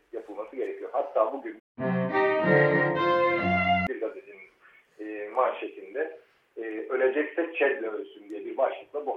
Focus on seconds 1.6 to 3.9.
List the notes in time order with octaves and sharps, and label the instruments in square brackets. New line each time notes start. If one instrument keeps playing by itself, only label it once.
[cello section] C3 F#3
D#4 G4
D3 D#3 F3 A#4
F4 C5
F#2 F5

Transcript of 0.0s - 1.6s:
yapılması gerekiyor. Hatta bugün